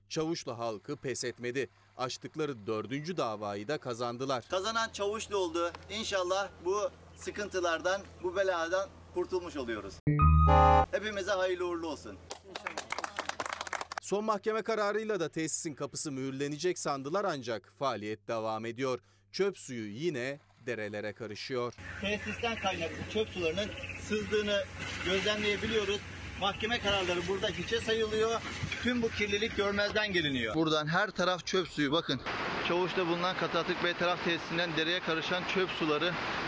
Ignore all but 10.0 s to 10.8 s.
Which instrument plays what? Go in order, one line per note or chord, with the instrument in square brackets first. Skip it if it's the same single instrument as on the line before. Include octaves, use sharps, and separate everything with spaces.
[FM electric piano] D3
D#2 D#6
[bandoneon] C4 D4 G#4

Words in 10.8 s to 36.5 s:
Hepimize hayırlı uğurlu olsun. Son mahkeme kararıyla da tesisin kapısı mühürlenecek sandılar ancak faaliyet devam ediyor. Çöp suyu yine derelere karışıyor. Tesisten kaynaklı çöp sularının sızdığını gözlemleyebiliyoruz. Mahkeme kararları burada hiçe sayılıyor. Tüm bu kirlilik görmezden geliniyor. Buradan her taraf çöp suyu bakın. Çavuşta bulunan katı atık bertaraf tesisinden dereye karışan çöp suları